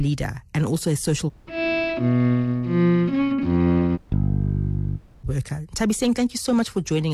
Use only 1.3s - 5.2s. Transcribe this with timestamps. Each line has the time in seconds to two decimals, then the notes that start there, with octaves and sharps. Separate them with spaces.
1.50 E4
2.01 B2
2.66 F3
3.11 C#4
3.42 F2
4.12 G1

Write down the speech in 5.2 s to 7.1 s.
worker. Nthabiseng, thank you so much for joining